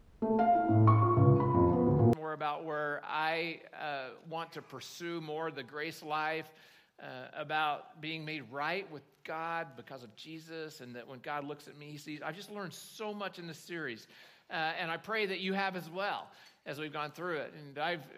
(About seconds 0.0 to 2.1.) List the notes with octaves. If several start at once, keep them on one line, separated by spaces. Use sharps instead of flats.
A3
F5
E4
A2
C#6
F4
C#2
B5
F2
B3
D2
A#2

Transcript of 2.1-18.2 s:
more about where I uh, want to pursue more the grace life, uh, about being made right with God because of Jesus, and that when God looks at me, he sees. I've just learned so much in this series, uh, and I pray that you have as well as we've gone through it. And I've